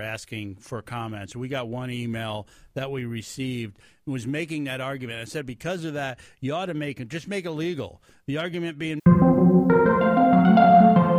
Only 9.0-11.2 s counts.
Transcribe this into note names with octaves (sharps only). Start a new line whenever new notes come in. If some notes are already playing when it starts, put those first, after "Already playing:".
F3 C5
C4
F#3
C4
F3 A#4
A3 C5
A3 F5
C4 F5
F#3 F5
A3 F#5
F5
F#3
A3
F3 C5